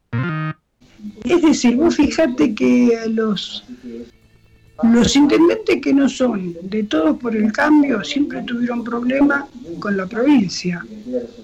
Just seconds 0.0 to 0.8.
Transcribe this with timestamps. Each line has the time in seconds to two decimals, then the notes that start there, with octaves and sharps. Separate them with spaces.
0.13 A#2
0.18 C3
0.23 F3
0.29 D#3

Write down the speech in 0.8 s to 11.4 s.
es decir vos fíjate que los los intendentes que no son de todos por el cambio siempre tuvieron problemas con la provincia.